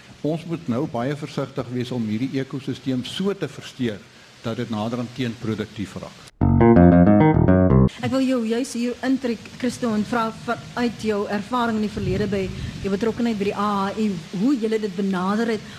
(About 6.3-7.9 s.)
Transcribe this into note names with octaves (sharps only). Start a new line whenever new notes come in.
F#1
A#2
F2
F2
G#2
D#3
D#1
F#2
C2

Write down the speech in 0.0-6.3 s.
Ons moet nou baie versigtig wees om hierdie ekosisteem so te versteur dat dit nader aan teenproduktief raak.